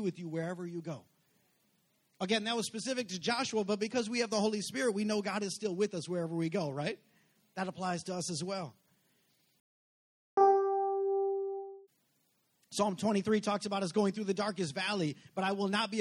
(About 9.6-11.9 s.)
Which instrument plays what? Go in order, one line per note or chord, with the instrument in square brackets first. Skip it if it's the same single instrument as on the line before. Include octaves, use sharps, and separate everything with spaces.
[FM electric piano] G4